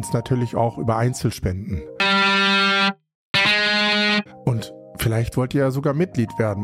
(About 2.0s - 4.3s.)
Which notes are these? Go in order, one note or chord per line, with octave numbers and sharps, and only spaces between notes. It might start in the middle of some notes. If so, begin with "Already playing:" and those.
Already playing: G3
G3
G#3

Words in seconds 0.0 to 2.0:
uns natürlich auch über Einzelspenden